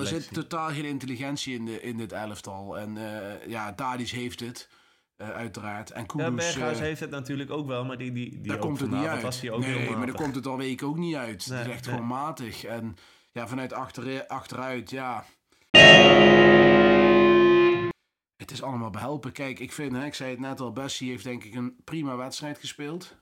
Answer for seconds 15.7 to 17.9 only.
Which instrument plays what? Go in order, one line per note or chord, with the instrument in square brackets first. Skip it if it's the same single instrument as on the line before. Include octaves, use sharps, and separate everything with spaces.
[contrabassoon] G#1 [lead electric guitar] F4 C#5 [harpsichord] D#5 E5 [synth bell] F7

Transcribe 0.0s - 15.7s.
Er zit totaal geen intelligentie in, de, in dit elftal. En ja, Tadic heeft het, eh, uiteraard. En Ja, Kudus, Berghuis eh, heeft het natuurlijk ook wel, maar die, die, die daar ook komt het niet vanavond uit. was ook nee, maar daar komt het al weken ook niet uit. Nee, het is echt nee. gewoon matig. En ja, vanuit achter, achteruit, ja...